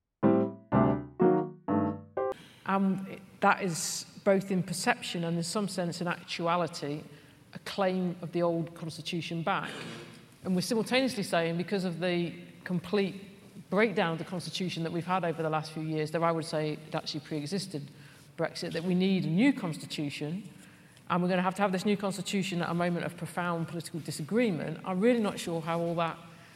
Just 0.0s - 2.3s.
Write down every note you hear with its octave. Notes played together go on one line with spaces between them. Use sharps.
A2 G3 C4
D2 C3 G3 D4
D#3 F#3 A#3 F#4
G2 D#3 A3
G4 C5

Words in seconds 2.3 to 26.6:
um, that is both in perception and in some sense in actuality a claim of the old constitution back. And we're simultaneously saying because of the complete breakdown of the constitution that we've had over the last few years, that I would say it actually pre-existed Brexit, that we need a new constitution and we're going to have to have this new constitution at a moment of profound political disagreement. I'm really not sure how all that